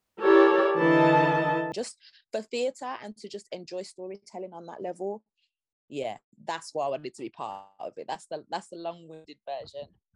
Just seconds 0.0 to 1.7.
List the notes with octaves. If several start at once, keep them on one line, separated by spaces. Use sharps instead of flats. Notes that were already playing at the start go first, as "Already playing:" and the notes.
E4 G4 A4 A#4 C#5 D5
D3 E3 E4 A#4 D#5 A5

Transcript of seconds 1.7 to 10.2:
Just for theatre and to just enjoy storytelling on that level, yeah, that's why I wanted to be part of it. That's the that's the long-winded version.